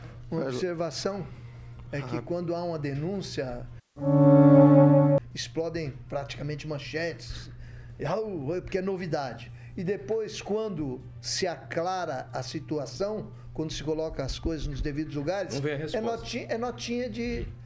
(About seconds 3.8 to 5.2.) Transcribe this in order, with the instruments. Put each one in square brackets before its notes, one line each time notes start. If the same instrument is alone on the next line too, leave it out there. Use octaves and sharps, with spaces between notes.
[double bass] D3 C#4